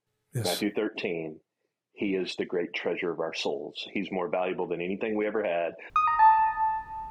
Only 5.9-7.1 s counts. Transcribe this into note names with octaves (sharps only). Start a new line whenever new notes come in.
D#6
A#5
A5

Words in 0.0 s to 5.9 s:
Yes. Matthew 13, he is the great treasure of our souls. He's more valuable than anything we ever had.